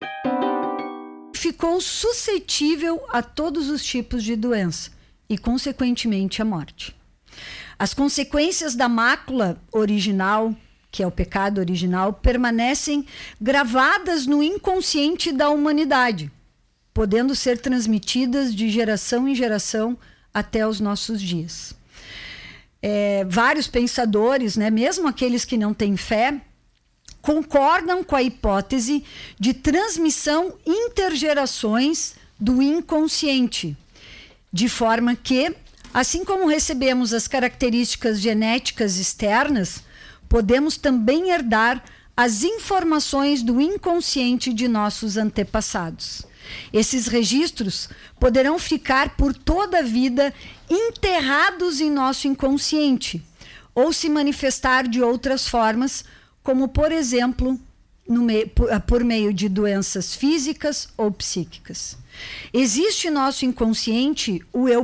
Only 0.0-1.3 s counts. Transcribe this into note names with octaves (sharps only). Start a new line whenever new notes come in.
D#5 G5 G#5
B3 C4 D4 B4
D4 D#4 G4
G4
C#6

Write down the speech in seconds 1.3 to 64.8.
ficou suscetível a todos os tipos de doença e, consequentemente, à morte. As consequências da mácula original que é o pecado original, permanecem gravadas no inconsciente da humanidade, podendo ser transmitidas de geração em geração até os nossos dias. É, vários pensadores, né, mesmo aqueles que não têm fé, concordam com a hipótese de transmissão intergerações do inconsciente, de forma que, assim como recebemos as características genéticas externas, podemos também herdar as informações do inconsciente de nossos antepassados. Esses registros poderão ficar por toda a vida enterrados em nosso inconsciente ou se manifestar de outras formas, como, por exemplo, me, por, por meio de doenças físicas ou psíquicas. Existe em nosso inconsciente o eu